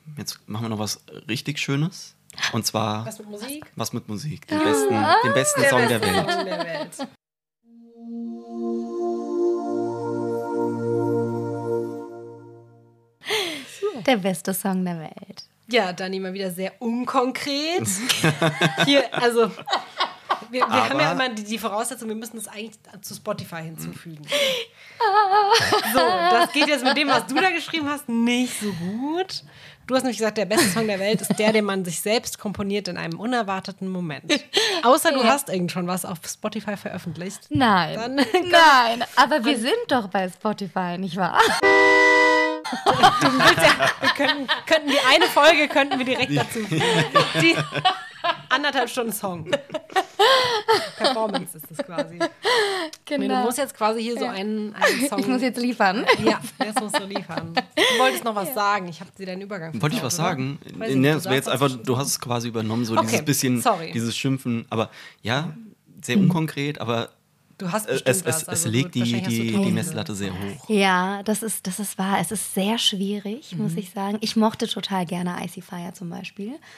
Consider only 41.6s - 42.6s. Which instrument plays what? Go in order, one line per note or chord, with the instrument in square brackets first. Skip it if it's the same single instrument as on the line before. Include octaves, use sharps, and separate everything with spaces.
[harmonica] D#4 B4 [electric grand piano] G4 [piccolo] B6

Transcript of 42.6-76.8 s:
Wir könnten, könnten die eine Folge könnten wir direkt dazu. Die, Anderthalb Stunden Song. Performance ist das quasi. Genau. Du musst jetzt quasi hier so einen, einen Song. Ich muss jetzt liefern. Ja, jetzt musst du liefern. Du wolltest noch was sagen. Ich habe dir deinen Übergang Wollte ich was sagen? Nee, das wäre jetzt einfach, du hast es quasi übernommen, so Okay, dieses bisschen, sorry. dieses Schimpfen. Aber ja, sehr unkonkret, aber Du hast äh, bestimmt es, was. es, es also legt du- die, die, die. Messlatte sehr hoch. Ja, das ist, das ist wahr. Es ist sehr schwierig, muss ich sagen. Ich mochte total gerne Icy Fire zum Beispiel